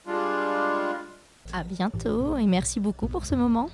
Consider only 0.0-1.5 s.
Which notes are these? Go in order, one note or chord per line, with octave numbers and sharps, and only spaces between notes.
G3 G#3 D4 F4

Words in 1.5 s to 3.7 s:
À bientôt et merci beaucoup pour ce moment.